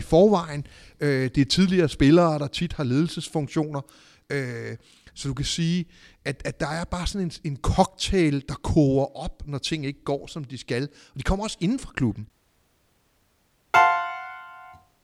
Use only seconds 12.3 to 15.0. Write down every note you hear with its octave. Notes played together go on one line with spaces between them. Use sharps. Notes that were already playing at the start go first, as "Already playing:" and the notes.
F5 F#5 A5 C6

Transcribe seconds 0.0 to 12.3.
i forvejen. Øh, det er tidligere spillere, der tit har ledelsesfunktioner. Øh, så du kan sige, at, at der er bare sådan en, en cocktail, der koger op, når ting ikke går, som de skal. Og de kommer også inden fra klubben.